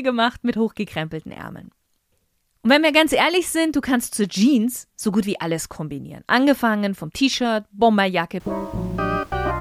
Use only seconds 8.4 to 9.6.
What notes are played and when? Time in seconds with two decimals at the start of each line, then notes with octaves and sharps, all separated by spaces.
8.46 G3 D#4 E4 C#5
8.73 A1 F3 F#3
8.98 D4 G4 D#5
9.32 B1 F#4 G4 D5 G5
9.45 D4 F4 D#5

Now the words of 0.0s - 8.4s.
gemacht mit hochgekrempelten Ärmeln. Und wenn wir ganz ehrlich sind, du kannst zu Jeans so gut wie alles kombinieren. Angefangen vom T-Shirt, Bomberjacke